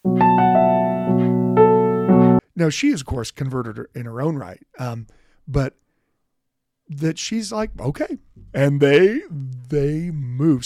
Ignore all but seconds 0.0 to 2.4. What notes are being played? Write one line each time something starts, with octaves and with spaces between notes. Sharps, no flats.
B2 F#3
A5
F#5
E5
B2 F#3
A4
B2 F#3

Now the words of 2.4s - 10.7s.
now she is, of course, converted in her own right, um, but that she's like okay, and they they move.